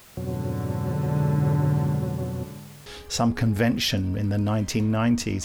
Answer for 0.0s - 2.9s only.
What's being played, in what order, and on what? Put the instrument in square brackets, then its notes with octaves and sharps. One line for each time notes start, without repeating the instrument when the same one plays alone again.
[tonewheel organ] F2 B2 F#3 [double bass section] G#2 D3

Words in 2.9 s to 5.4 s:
some convention in the 1990s.